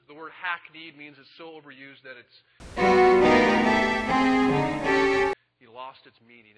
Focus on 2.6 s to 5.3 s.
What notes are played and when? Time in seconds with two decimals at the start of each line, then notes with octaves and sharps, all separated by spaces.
2.77 G3 B3 F4 F#4
3.20 D2 B3 D#4 F4 G4 A#4
3.64 G4 A4 E5
4.08 C4 G#4
4.51 D3 D#4
4.84 C#4 G4 A4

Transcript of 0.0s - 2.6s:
The word hackneyed means it's so overused that it's